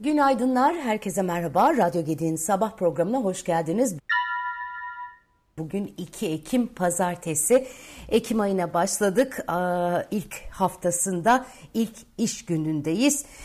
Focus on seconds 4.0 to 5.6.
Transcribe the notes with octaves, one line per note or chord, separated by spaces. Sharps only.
B5 F6 A6 A#6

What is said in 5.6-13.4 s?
Bugün 2 Ekim Pazartesi. Ekim ayına başladık. İlk haftasında, ilk iş günündeyiz.